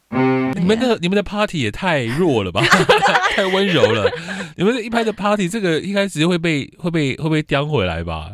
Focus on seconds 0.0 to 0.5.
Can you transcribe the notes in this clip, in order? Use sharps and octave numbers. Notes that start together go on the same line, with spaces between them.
C3